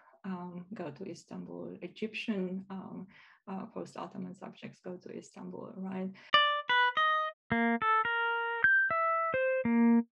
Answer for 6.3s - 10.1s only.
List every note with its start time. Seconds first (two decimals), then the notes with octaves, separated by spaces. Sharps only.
6.34 D5
6.69 B4
6.97 D#5
7.52 A#3
7.82 A4
8.05 A#4
8.64 G6
8.91 E5
9.34 C5
9.65 A#3